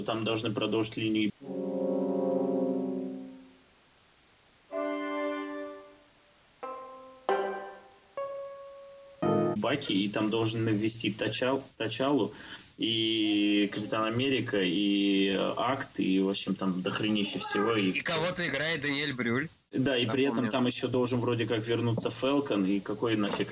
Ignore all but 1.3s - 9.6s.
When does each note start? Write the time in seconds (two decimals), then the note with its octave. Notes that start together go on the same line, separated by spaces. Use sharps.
1.42 C#3 F#3 G3 C4
4.73 D4 G4 D5 E5 C6
6.63 C4
7.29 G3 C5 G5
8.17 C#5
9.22 G#1 A#2 F4 A4 D#5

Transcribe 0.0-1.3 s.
там должны продолжить линию